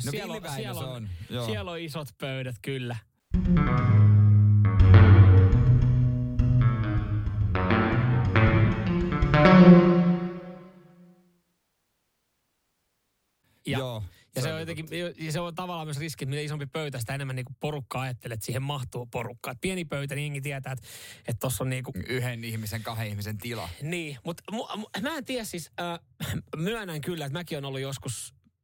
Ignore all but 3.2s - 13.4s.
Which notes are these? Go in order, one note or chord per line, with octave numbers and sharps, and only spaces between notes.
F#3
F3
D3
B2
G#2
F#2
F#2
A2
F#2
G#2
B2
B2
B2
B2
A2
G#2
G#2
G#2
F2
F#2
A2
B2
F#2
F#2
A2
C#3
G#3
F#3
F3
F3
D3
C#3
D3
F#3
F3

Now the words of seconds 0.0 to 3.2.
No siellä, Villiväinös siellä on, on, joo. siellä on isot pöydät kyllä.